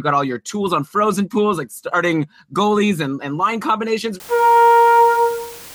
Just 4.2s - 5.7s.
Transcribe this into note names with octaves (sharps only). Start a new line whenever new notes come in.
A#4